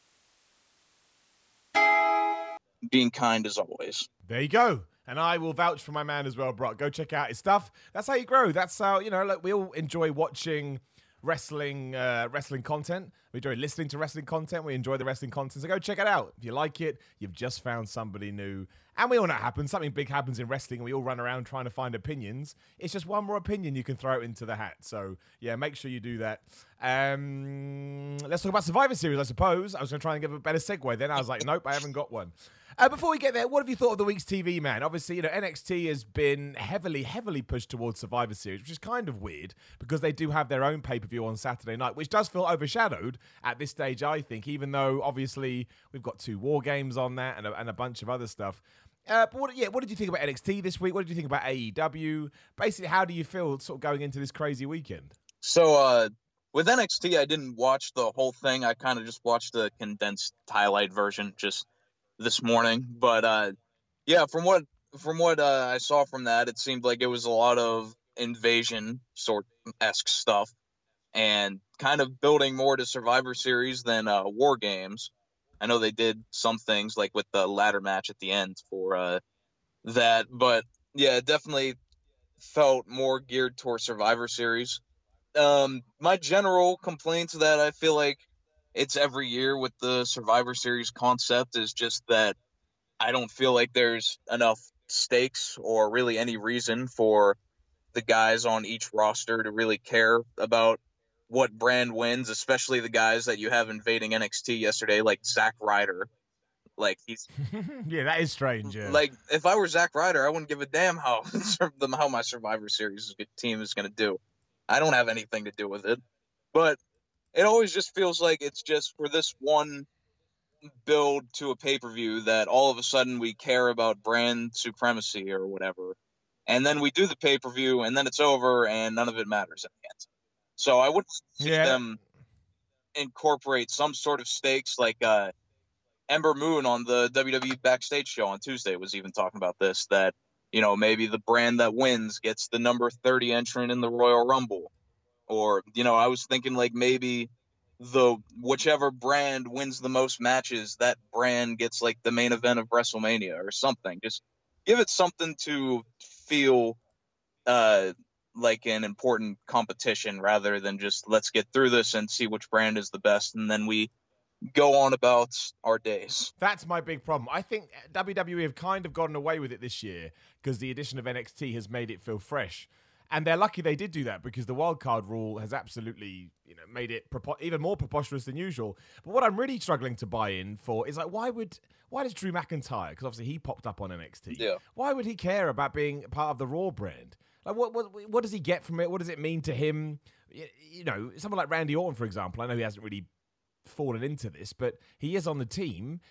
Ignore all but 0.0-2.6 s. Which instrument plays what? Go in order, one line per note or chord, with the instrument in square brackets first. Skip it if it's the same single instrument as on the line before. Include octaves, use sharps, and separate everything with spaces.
[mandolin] E4 G#4